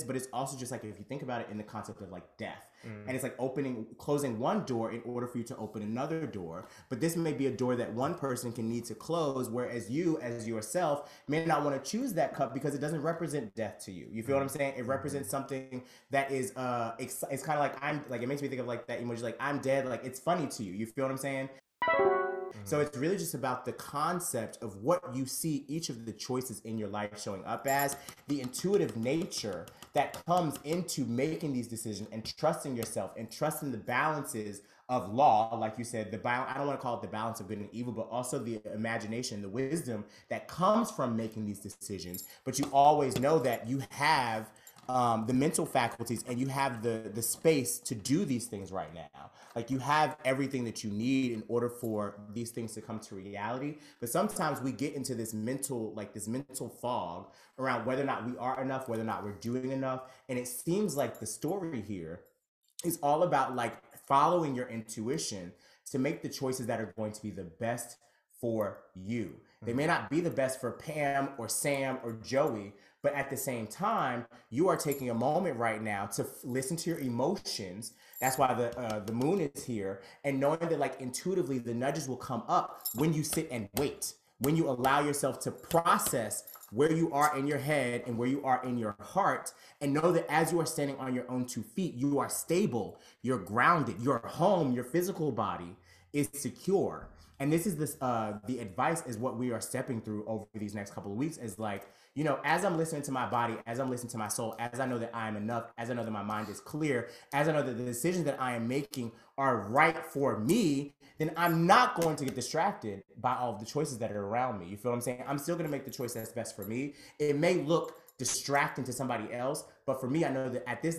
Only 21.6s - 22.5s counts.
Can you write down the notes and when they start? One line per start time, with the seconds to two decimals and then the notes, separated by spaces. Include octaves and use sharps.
21.82 B5
21.88 E5
21.93 C#5
21.99 G4
22.05 F#4